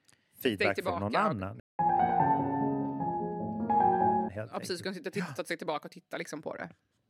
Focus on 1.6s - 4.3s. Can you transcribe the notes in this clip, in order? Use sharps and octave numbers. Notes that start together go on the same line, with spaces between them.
F3 G#5
G5
A#3 F#5
G5
C#3 A5
C#3
G#3
C4
F3 G#5
G#3
A2
A#3
G#5
F#3 G5
A2 G#5